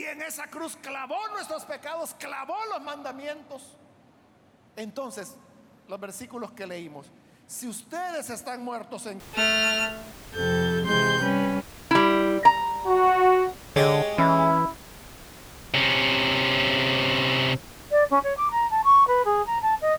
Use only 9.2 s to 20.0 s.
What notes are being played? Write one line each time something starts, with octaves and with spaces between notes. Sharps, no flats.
A3 F6
F2 C3 A4 G6
C3 E3 G#3 C6 G6
G3 C#4 B4
G3 E4
A#5
F#4
D3 G#3 G4 C#5 D#5
E3 C#4 E4
C3 C#4
D5
C#4
C#5
D6
A#5
A5
C#6
B4
G#4
A#5
A5
D#5